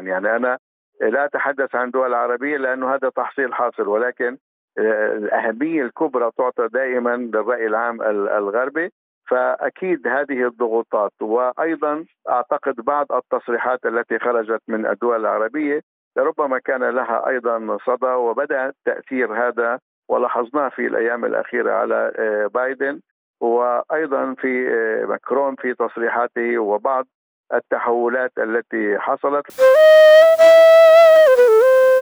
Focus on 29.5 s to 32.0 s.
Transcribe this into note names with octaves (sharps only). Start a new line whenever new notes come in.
C5
D#5
E5
E5
D#5
C5
B4
A4
C5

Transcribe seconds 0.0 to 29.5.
يعني أنا لا أتحدث عن دول عربية لأنه هذا تحصيل حاصل ولكن الأهمية الكبرى تعطى دائما للرأي العام الغربي. فأكيد هذه الضغوطات وأيضا أعتقد بعض التصريحات التي خرجت من الدول العربية لربما كان لها أيضا صدى وبدأ تأثير هذا ولاحظناه في الأيام الأخيرة على آه، بايدن وأيضا في آه، ماكرون في تصريحاته وبعض التحولات التي حصلت.